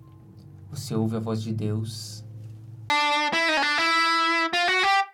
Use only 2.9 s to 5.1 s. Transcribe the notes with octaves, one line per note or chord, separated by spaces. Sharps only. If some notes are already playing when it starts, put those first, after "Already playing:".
Already playing: D4
E4
D#4
C#4
D4
E4
F4
F#4
G4